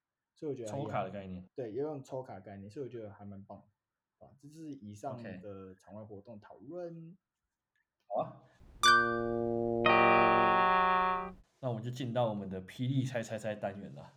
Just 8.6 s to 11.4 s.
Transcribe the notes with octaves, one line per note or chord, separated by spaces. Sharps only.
A#2 D6 F#6 G6
F#3 G4 D#5